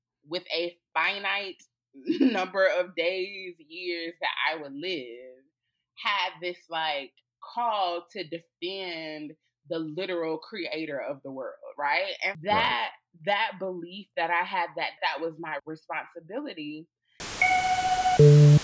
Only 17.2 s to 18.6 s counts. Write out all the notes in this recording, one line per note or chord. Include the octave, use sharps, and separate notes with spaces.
F#5
D3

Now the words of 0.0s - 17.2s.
with a finite number of days, years that I would live, had this like call to defend the literal creator of the world, right? And that right. that belief that I had that that was my responsibility